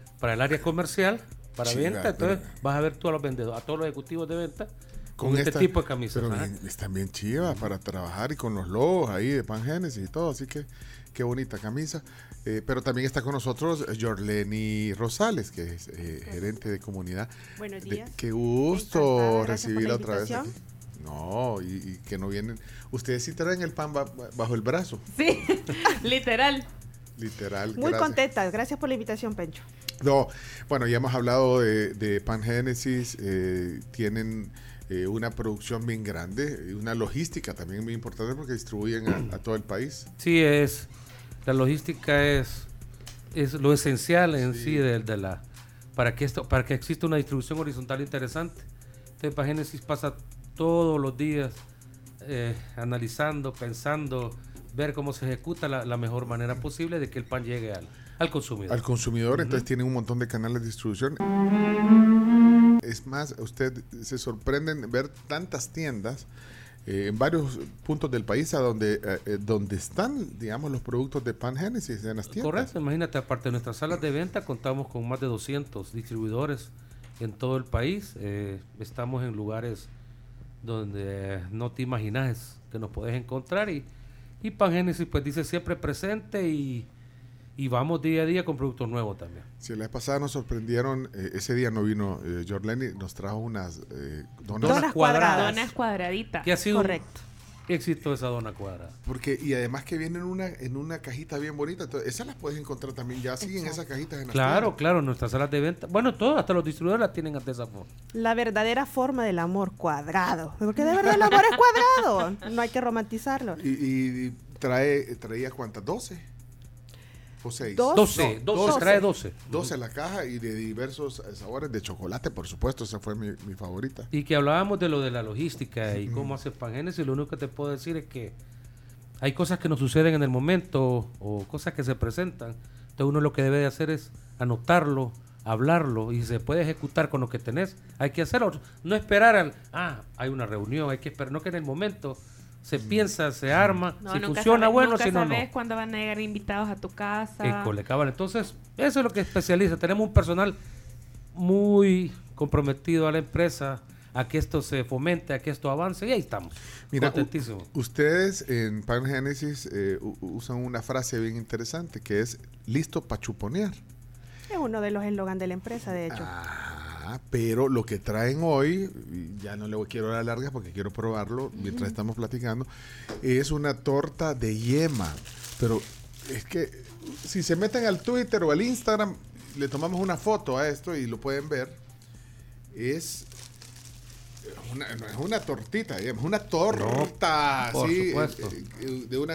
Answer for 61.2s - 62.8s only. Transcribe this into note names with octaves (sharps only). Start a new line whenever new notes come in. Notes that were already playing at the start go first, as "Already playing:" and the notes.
Already playing: G3
G#3
A3
A#3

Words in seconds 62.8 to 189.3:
Es más, usted se sorprenden ver tantas tiendas eh, en varios puntos del país a donde, eh, eh, donde están, digamos, los productos de Pangénesis en las tiendas. Correcto, imagínate, aparte de nuestras salas de venta, contamos con más de 200 distribuidores en todo el país. Eh, estamos en lugares donde no te imaginas que nos puedes encontrar y, y Pangénesis pues dice siempre presente y, y vamos día a día con productos nuevos también. Si la vez pasada nos sorprendieron, eh, ese día no vino eh, Jorleni, nos trajo unas eh, donas. Donas cuadradas. Donas cuadraditas. Que ha sido un Correcto. éxito esa dona cuadrada. Porque, y además que vienen en una, en una cajita bien bonita. Entonces, esas las puedes encontrar también ya así en esas cajitas en las Claro, tiendas. claro, nuestras salas de venta, bueno, todos, hasta los distribuidores las tienen de esa forma. La verdadera forma del amor cuadrado. Porque de verdad el amor es cuadrado. No hay que romantizarlo. Y, y trae, traía cuántas, 12 o 6. Dos. 12, 12, trae 12. 12 la caja y de diversos sabores de chocolate, por supuesto, esa fue mi, mi favorita. Y que hablábamos de lo de la logística y cómo hace Pangénesis, lo único que te puedo decir es que hay cosas que nos suceden en el momento o cosas que se presentan. Entonces uno lo que debe de hacer es anotarlo, hablarlo y si se puede ejecutar con lo que tenés, hay que hacerlo. No esperar al, ah, hay una reunión, hay que esperar, no que en el momento se piensa, se arma, No, si funciona sabes- bueno, si no, no. cuándo van a llegar invitados a tu casa. École, cabal. Entonces, eso es lo que especializa. Tenemos un personal muy comprometido a la empresa, a que esto se fomente, a que esto avance, y ahí estamos. Mira, ustedes en Pan Genesis eh, usan una frase bien interesante que es listo para chuponear. Es uno de los eslogan de la empresa, de hecho. Ah, pero lo que traen hoy, ya no le quiero dar largas porque quiero probarlo mientras estamos platicando, es una torta de yema. Pero es que si se meten al Twitter o al Instagram, le tomamos una foto a esto y lo pueden ver. Es una, no es una tortita, digamos, es una torta por así, eh, eh, de una